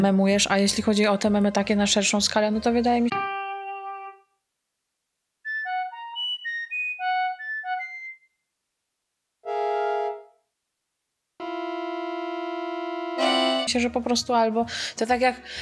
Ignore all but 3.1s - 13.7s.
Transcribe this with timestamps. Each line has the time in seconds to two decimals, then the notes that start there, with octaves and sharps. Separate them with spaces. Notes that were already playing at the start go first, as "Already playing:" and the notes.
3.12 G4
5.45 A6
5.65 F#5
5.92 A#5
6.15 F#7
6.45 A#6
6.71 D#7
6.99 F#5
7.39 A6
7.63 F#5
7.79 C7
9.46 G#4 A#4 E5 F5
11.40 E4 F4
13.18 C4 D5 E5 F#5